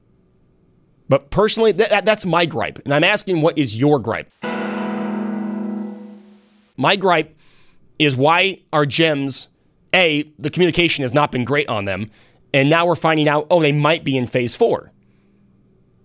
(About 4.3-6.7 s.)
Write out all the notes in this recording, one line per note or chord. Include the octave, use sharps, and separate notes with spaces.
G#3 A#3 E4 F#4 B4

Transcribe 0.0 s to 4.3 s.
But personally, that, that's my gripe. And I'm asking what is your gripe?